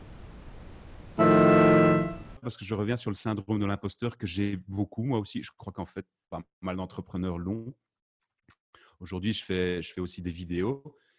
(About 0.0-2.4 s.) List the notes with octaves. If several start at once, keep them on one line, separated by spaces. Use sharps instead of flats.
A2 D#3 F3 E5